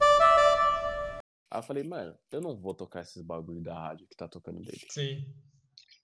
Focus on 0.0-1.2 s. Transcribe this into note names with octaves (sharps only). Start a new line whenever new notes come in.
D5
E5
D5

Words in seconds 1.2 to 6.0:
Aí eu falei, mano, eu não vou tocar esses bagulho da rádio que tá tocando dele. Sim.